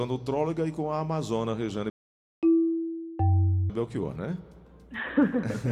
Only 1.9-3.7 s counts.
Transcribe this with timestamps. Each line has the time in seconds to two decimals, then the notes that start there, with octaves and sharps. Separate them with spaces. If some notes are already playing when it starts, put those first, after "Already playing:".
2.43 E4
3.19 F#2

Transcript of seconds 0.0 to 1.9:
com a nutróloga e com a amazona Rejane